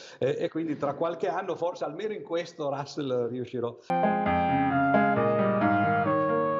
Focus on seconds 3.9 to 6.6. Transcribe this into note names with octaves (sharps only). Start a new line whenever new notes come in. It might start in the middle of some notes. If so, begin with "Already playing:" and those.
Already playing: F3 C4 G5
G#3
F2 G5
C#3
C#3 F5
G#3
A#2 D#5
G3
G#2 F5
D#3
D#3 C#5
A#3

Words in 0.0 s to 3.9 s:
E, e, quindi tra qualche anno, forse almeno in questo, Russell riuscirò